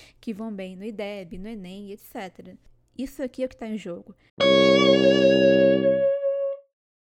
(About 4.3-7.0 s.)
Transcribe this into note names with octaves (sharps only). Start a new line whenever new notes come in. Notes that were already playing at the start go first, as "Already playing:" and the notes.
C2 C#5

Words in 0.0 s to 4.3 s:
que vão bem no IDEB, no Enem, etc. Isso aqui é o que está em jogo.